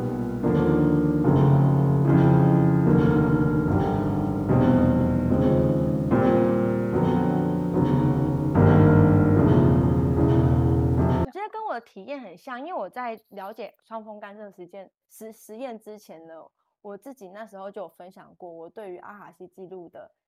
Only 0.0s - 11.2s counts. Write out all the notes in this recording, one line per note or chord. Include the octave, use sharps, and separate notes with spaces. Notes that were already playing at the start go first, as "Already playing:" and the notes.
Already playing: B1 A#2 G3 B3
D#2 D3 F3 A#3 D4
F#1 F2 C#3 F#3 A3
F2 C#3 E3
F1 D#2 D3 F#3 A#3
G#1 F#2 D3 G3
F1 E2 B2 G3 C4
D#2 C#3 F3 G#3 C4
A#2 G3 C4
F2 D3 F#3 B3
F1 D#2 C#3 F#3 B3
G#1 G2 D#3 G3 A#3
E1 E2 C#3 F3 A3
E1 E2 C#3 E3
F2 C3 F3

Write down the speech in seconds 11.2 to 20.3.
我，我觉得跟我的体验很像，因为我在了解双峰干涉实践实实验之前呢，我自己那时候就有分享过我对于阿卡西记录的